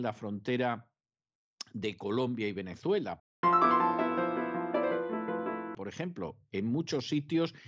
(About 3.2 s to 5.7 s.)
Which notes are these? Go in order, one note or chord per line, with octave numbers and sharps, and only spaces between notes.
F3 C6
E6
B3 E4 D6
C6
F3 A5
B3 E4 E5
F3 C5
B3 E4
F3
B3 E4 D5
C5
F3 B4
A3 E4
F3 B4
A3 E4